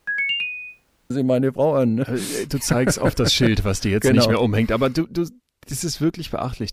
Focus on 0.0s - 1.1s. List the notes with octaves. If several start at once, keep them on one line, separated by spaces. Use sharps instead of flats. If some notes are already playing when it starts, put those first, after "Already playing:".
G#6
C#7
F7
D#7